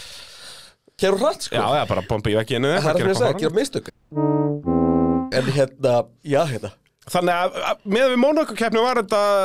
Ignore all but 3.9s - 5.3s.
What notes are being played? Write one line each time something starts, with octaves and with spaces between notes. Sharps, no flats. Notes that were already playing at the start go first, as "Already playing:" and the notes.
D3 D#4
E2 C4